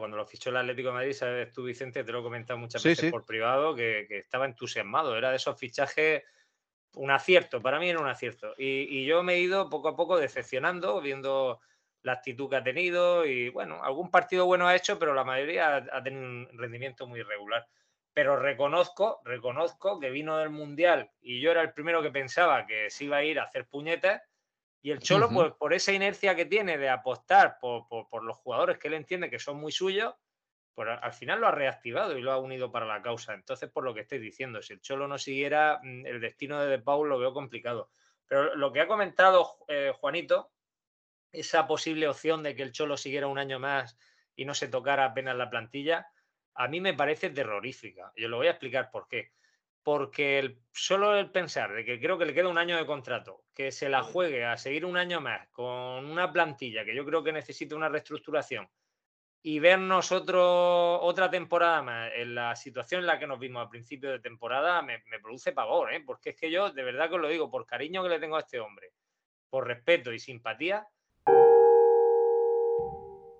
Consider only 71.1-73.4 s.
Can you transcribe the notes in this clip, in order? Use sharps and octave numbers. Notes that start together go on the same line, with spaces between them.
G4 A#4 G5 G#5